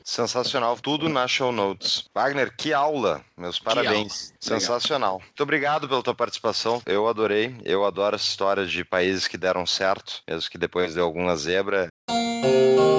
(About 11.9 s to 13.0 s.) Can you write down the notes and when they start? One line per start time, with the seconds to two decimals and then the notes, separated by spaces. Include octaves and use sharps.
12.09 A#3
12.43 C3
12.77 D#3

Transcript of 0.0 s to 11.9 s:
Sensacional. Tudo na show notes. Wagner, que aula. Meus parabéns. aula. Sensacional. Muito obrigado pela tua participação. Eu adorei. Eu adoro essa história de países que deram certo, mesmo que depois deu alguma zebra.